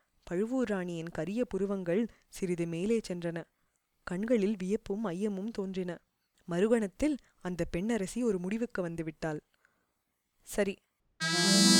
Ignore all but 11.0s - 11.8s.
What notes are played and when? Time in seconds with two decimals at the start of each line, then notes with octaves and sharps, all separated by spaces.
11.21 E3 E4
11.32 F3
11.42 G3
11.53 A3
11.63 B3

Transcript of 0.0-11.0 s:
பழுவூர் ராணியின் கரிய புருவங்கள் சிறிது மேலே சென்றன. கண்களில் வியப்பும் ஐயமும் தோன்றின. மறுகணத்தில் அந்த பெண்ணரசி ஒரு முடிவுக்கு வந்துவிட்டாள். சரி